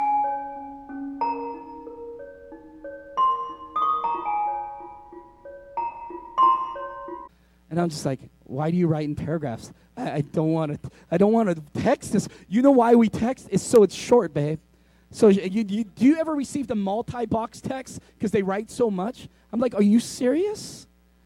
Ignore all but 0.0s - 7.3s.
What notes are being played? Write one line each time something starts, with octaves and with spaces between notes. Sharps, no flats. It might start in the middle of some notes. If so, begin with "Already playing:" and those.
Already playing: C#4 G#5
C#5
C#4
C#4
A#4 A#5
D#4
A#4
C#5
D#4
C#5
A#4 C6
D#4
D#6
A#4 C#6
A#5
F4
G#5
C#5
F4
F4
C#5
F4 A#5
F4
C6
F4 A#5
C#5
F4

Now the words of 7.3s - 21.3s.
And I'm just like, why do you write in paragraphs? I, I don't want to. I don't want to text this. You know why we text? It's so it's short, babe. So you, you, do you ever receive the multi-box text because they write so much? I'm like, are you serious?